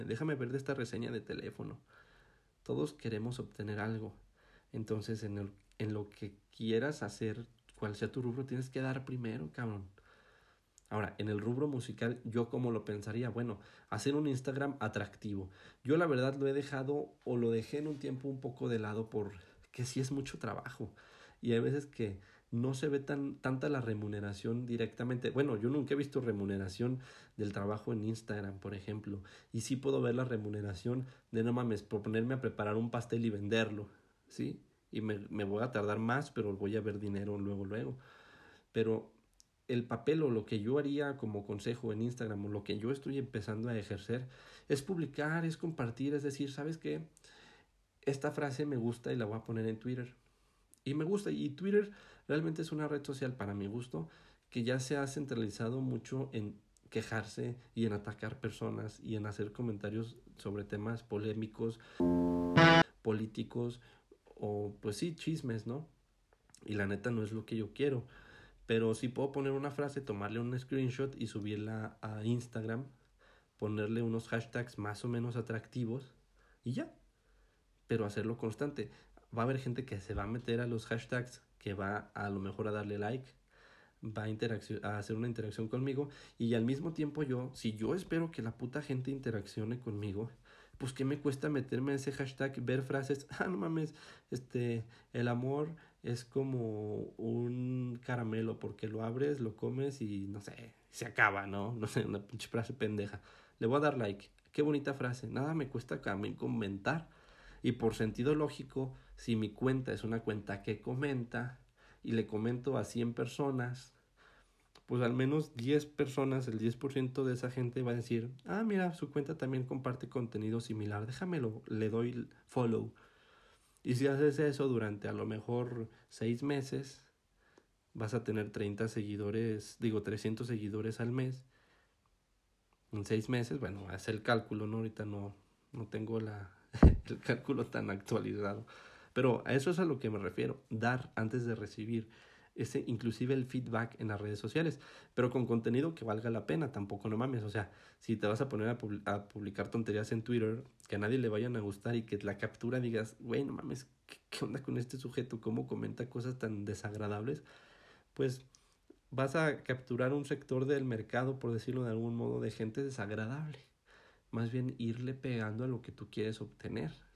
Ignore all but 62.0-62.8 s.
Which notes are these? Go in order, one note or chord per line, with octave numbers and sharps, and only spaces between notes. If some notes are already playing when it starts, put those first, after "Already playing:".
Already playing: F2 F3
E3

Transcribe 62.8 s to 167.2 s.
políticos o pues sí, chismes, ¿no? Y la neta no es lo que yo quiero. Pero si puedo poner una frase, tomarle un screenshot y subirla a Instagram, ponerle unos hashtags más o menos atractivos y ya pero hacerlo constante. Va a haber gente que se va a meter a los hashtags, que va a, lo mejor a darle like, va a, a hacer una interacción conmigo y al mismo tiempo yo, si yo espero que la puta gente interaccione conmigo, pues qué me cuesta meterme a ese hashtag, ver frases, ah, no mames, este, el amor es como un caramelo porque lo abres, lo comes y no sé, se acaba, ¿no? No sé, una pinche frase pendeja. Le voy a dar like. Qué bonita frase. Nada me cuesta también comentar y por sentido lógico, si mi cuenta es una cuenta que comenta y le comento a 100 personas, pues al menos 10 personas, el 10% de esa gente va a decir, ah, mira, su cuenta también comparte contenido similar, déjamelo, le doy follow. Y si haces eso durante a lo mejor 6 meses, vas a tener 30 seguidores, digo 300 seguidores al mes. En 6 meses, bueno, haz el cálculo, ¿no? Ahorita no, no tengo la, el cálculo tan actualizado. Pero a eso es a lo que me refiero, dar antes de recibir. ese, inclusive el feedback en las redes sociales, pero con contenido que valga la pena, tampoco no mames, o sea, si te vas a poner a, publicar tonterías en Twitter que a nadie le vayan a gustar y que la captura digas, güey, no mames, ¿qué, ¿qué, onda con este sujeto? ¿Cómo comenta cosas tan desagradables? Pues vas a capturar un sector del mercado, por decirlo de algún modo, de gente desagradable. Más bien irle pegando a lo que tú quieres obtener.